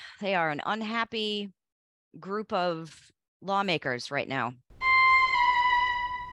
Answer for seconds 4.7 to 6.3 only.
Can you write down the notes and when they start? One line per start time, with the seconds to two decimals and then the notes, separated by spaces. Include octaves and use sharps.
4.82 C6
5.34 B5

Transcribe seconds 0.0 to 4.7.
They are an unhappy group of lawmakers right now